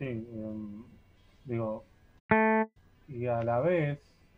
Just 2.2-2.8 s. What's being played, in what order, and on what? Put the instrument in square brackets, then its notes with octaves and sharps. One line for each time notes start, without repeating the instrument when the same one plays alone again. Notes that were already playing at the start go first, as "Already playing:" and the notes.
[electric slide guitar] A3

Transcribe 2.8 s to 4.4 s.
y a la vez